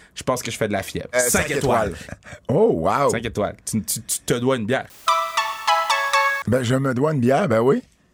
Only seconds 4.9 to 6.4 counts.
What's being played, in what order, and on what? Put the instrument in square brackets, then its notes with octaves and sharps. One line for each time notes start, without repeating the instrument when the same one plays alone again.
[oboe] E5 [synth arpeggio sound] B5 D6
[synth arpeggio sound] A5 C#6
[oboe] E5 [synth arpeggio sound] G#5 B5
[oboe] C#5 [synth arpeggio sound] A5 C#6
[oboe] C#5 [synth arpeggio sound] A5 C#6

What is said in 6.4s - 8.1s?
Ben, je me dois une bière, ben oui.